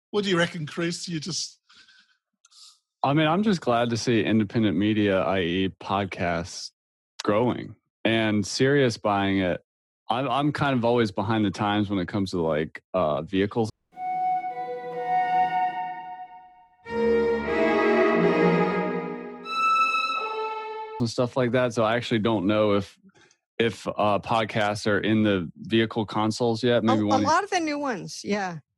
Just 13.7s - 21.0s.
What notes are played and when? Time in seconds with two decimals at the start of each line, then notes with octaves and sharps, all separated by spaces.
13.95 F#5
14.51 B4
14.96 F#5 A#5
16.85 D2 A#4
17.45 A#3 D#4 E4 F#4 G#4 E5
18.17 F3 F#3 B3 D#4 G#4 A#4
19.46 E6
20.20 A4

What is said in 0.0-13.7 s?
what do you reckon, Chris? You just. I mean, I'm just glad to see independent media, i.e., podcasts, growing and Sirius buying it. I'm, I'm kind of always behind the times when it comes to like uh, vehicles